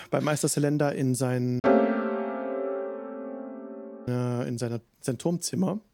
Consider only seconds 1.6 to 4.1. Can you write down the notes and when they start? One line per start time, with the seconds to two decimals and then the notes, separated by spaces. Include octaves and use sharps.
1.64 A3 A#3 C4 C#4 G4